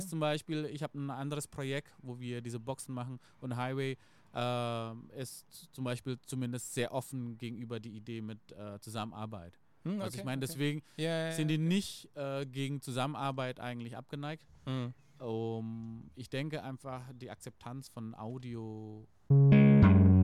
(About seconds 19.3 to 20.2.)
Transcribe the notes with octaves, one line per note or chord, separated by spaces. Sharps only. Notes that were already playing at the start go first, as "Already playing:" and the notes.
Already playing: C#3
G#3
F#2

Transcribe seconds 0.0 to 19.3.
ist zum Beispiel, ich habe ein anderes Projekt, wo wir diese Boxen machen und Highway äh, ist zum Beispiel zumindest sehr offen gegenüber die Idee mit äh, Zusammenarbeit. Hm, Also okay, ich meine, okay. deswegen ja, ja, ja. sind die nicht äh, gegen Zusammenarbeit eigentlich abgeneigt. Hm. Um, ich denke einfach, die Akzeptanz von Audio,